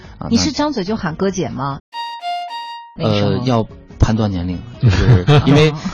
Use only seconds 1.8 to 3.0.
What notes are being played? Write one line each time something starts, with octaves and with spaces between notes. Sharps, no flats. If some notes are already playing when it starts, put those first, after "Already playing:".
A#5
F5
A#5